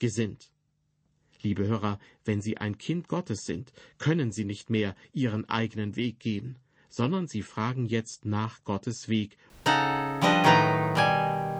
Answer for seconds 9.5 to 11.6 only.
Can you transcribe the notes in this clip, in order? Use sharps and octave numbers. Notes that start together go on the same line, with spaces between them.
C#3 D#4 G#4 A4 F#5
F3 G3 D4 B4 D#5
A2 D#3 F#3 D#4 B4 A#5
B2 G3 G#5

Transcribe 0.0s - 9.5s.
gesinnt. Liebe Hörer, wenn Sie ein Kind Gottes sind, können Sie nicht mehr Ihren eigenen Weg gehen, sondern Sie fragen jetzt nach Gottes Weg